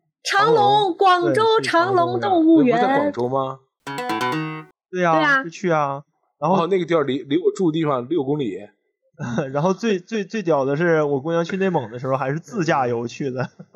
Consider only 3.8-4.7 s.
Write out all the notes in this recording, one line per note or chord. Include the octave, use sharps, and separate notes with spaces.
C#3
B3
A2
B2
D#3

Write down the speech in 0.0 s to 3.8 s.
长隆，广州长隆动物园不在广州吗？